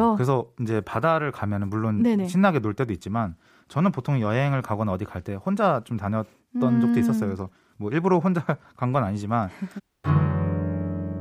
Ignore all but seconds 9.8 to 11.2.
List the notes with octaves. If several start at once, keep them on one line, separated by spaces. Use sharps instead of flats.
F#2 D3 E3 F#3 G#3